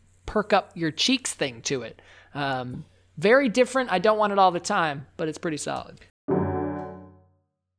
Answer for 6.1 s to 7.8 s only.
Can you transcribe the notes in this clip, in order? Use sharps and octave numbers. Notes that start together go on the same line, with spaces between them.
F#2 D3 A3 D4